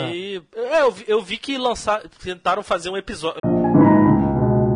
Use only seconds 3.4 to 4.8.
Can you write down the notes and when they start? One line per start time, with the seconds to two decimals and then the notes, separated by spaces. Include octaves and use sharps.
3.43 A#1 D#5
3.64 G#5
3.74 G#2 E3 G#3
3.81 B5
3.84 A#5
4.05 C#2
4.35 B2 G#3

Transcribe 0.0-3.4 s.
filme. É, eu vi, eu vi que lançar, tentaram fazer um episódio.